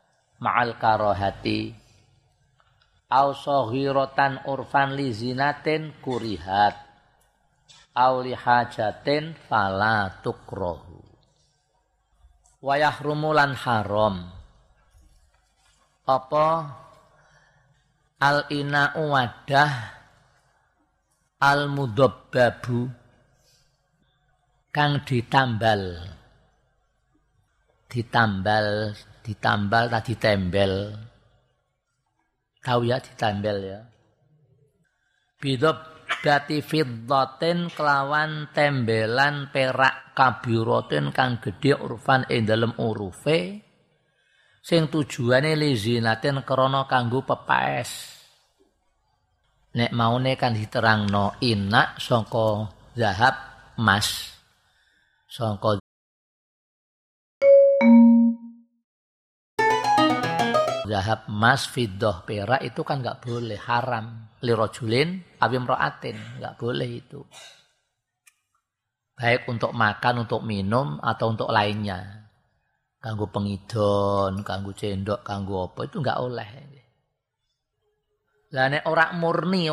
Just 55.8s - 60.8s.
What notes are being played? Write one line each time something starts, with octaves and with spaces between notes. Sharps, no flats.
C#5
A#3
A4
B4
G#5
D#4
B3
E3
A#3
D#5
E5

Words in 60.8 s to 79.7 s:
zahab emas fiddah perak itu kan nggak boleh haram. Lirojulin awim roatin nggak boleh itu. Baik untuk makan untuk minum atau untuk lainnya. Kanggo pengidon kanggo cendok kanggo apa itu nggak oleh. Lah nek ora murni